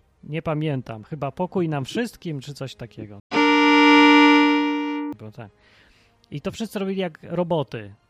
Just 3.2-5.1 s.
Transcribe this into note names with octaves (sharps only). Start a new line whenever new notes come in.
D4 A#4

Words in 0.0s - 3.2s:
Nie pamiętam, chyba pokój nam wszystkim, czy coś takiego.